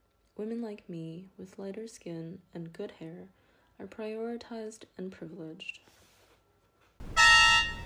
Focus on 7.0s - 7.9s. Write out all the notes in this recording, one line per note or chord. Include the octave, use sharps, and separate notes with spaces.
E5 A5 A#5